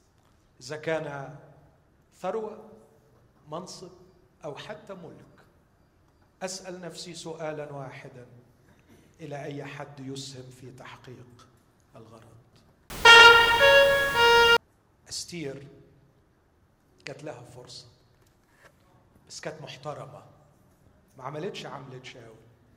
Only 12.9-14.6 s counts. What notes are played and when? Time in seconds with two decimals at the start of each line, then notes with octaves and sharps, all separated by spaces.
13.05 A#4
13.60 C#5
14.16 A#4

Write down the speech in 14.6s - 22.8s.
أستير كانت لها فرصة. بس كانت محترمة. ما عملتش عملة شاول.